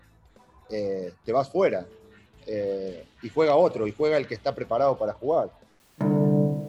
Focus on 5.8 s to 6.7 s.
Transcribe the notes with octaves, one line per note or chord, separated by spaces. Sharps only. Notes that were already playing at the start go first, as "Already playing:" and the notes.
C2 D3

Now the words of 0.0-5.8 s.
eh, te vas fuera eh, y juega otro y juega el que está preparado para jugar.